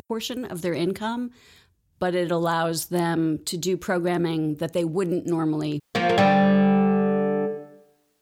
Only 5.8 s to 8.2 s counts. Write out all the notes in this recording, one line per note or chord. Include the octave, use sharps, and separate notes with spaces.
F3 A#3
A#3
D3 G3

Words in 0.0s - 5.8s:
portion of their income, but it allows them to do programming that they wouldn't normally